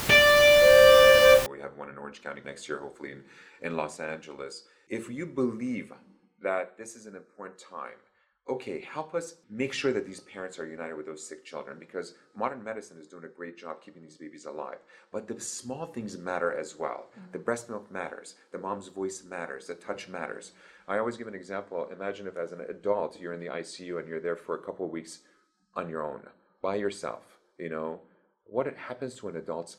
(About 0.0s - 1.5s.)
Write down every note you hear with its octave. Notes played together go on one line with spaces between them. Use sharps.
D5
C5
C5